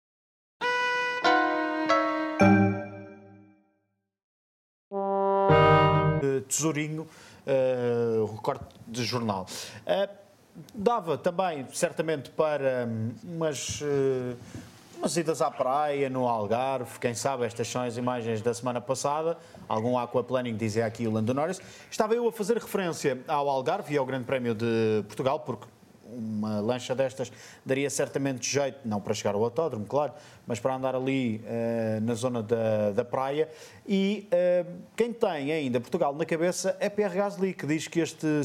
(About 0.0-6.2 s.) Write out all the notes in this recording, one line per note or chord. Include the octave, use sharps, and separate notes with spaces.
B4
D#4 F4 B4 F#5
C#5 E5
G#2 G3 G5
G3
G1 D#3 D#4 A#4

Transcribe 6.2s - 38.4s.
tesourinho, eh, o recorte de jornal. Eh, dava também, certamente, para umas, eh, umas idas à praia, no Algarve, quem sabe, estas são as imagens da semana passada, algum aquaplaning dizia aqui o Lando Norris. Estava eu a fazer referência ao Algarve e ao Grande Prémio de Portugal, porque uma lancha destas daria certamente jeito, não para chegar ao autódromo, claro, mas para andar ali eh, na zona da, da praia. E eh, quem tem ainda Portugal na cabeça é Pierre Gasly, que diz que este